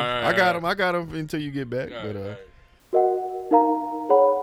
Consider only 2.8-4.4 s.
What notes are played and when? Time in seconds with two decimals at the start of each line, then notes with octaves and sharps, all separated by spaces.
2.93 F#4 A#4 D#5 F#5
3.51 D#4 A#4 F5 A#5
4.09 G#4 C#5 F#5 B5